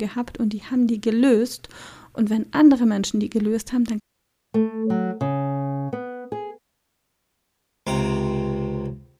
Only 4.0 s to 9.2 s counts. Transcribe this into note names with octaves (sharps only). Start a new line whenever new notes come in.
A3
F#3
C#3
B3
G#4
C#2 C3 A#5